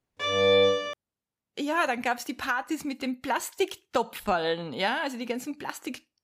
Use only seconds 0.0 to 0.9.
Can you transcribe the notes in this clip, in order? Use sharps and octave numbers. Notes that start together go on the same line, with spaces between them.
G2 D5